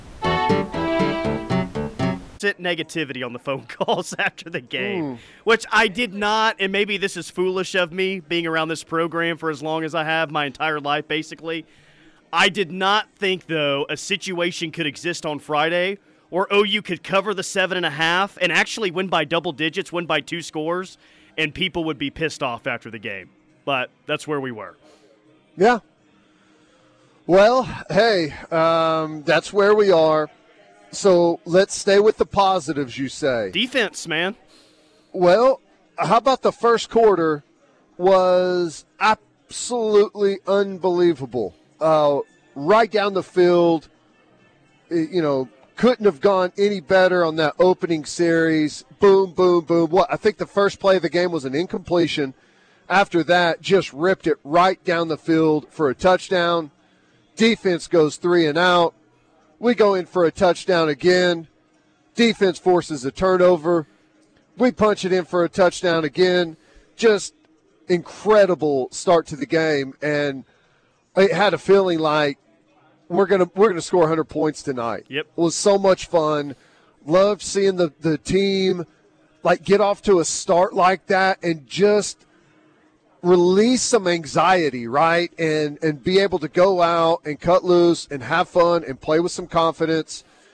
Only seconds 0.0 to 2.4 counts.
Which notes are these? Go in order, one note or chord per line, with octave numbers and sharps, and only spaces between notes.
E2 F#4 A4
D3 G3
E2 E4 G4
D3 G3
D2
C3 F#3
D2
C3 F#3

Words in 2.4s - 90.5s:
negativity on the phone calls after the game, hmm. which I did not, and maybe this is foolish of me being around this program for as long as I have, my entire life basically. I did not think, though, a situation could exist on Friday where OU could cover the seven and a half and actually win by double digits, win by two scores, and people would be pissed off after the game. But that's where we were. Yeah. Well, hey, um, that's where we are. So let's stay with the positives, you say. Defense, man. Well, how about the first quarter was absolutely unbelievable. Uh, right down the field, you know, couldn't have gone any better on that opening series. Boom, boom, boom. What I think the first play of the game was an incompletion. After that, just ripped it right down the field for a touchdown. Defense goes three and out. We go in for a touchdown again. Defense forces a turnover. We punch it in for a touchdown again. Just incredible start to the game, and I had a feeling like we're gonna we're gonna score 100 points tonight. Yep, it was so much fun. Loved seeing the the team like get off to a start like that and just release some anxiety, right? And and be able to go out and cut loose and have fun and play with some confidence.